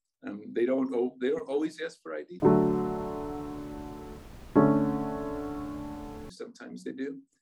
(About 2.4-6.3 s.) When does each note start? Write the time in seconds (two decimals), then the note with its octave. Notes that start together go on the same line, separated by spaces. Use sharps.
2.42 D3 F#3 A3
4.56 D3 A3 C#4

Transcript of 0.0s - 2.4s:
Um, they don't they don't always ask for ID.